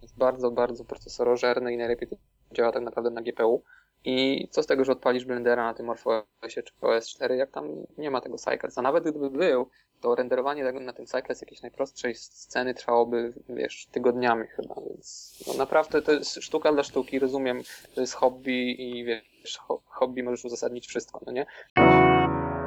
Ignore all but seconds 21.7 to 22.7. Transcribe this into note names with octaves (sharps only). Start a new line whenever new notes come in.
E2 C#3 F#3 B3 E4 F#4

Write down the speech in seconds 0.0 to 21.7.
Jest bardzo, bardzo procesorożerny i najlepiej działa tak naprawdę na GPU. I co z tego, że odpalisz Blendera na tym MorphOSie czy OS4, jak tam nie ma tego Cycles. A nawet gdyby był, to renderowanie na tym Cycles jakiejś najprostszej sceny trwałoby, wiesz, tygodniami chyba, więc no naprawdę to jest sztuka dla sztuki, rozumiem, to jest hobby i wiesz, hobby możesz uzasadnić wszystko, no nie?